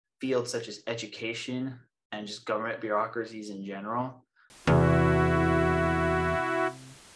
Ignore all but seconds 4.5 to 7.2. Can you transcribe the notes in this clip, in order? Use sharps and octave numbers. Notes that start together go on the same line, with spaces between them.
E2 C3 E4 F#4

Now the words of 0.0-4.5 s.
fields such as education and just government bureaucracies in general,